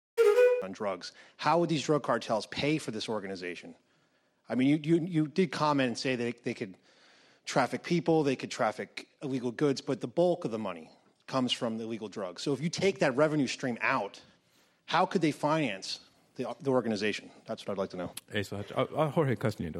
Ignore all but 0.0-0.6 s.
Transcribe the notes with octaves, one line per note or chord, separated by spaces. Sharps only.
A#4
G#4
B4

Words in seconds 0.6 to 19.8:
on drugs, how would these drug cartels pay for this organization? I mean, you, you, you did comment and say that they could traffic people, they could traffic illegal goods, but the bulk of the money comes from the illegal drugs. So if you take that revenue stream out, how could they finance the, the organization? That's what I'd like to know. Asa, uh, uh, Jorge Castaneda,